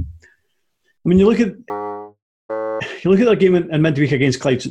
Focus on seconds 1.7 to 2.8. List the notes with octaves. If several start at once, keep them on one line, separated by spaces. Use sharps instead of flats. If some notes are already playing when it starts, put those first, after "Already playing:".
Already playing: G#2
A2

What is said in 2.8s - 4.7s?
you look at their game in, in midweek against Clyde.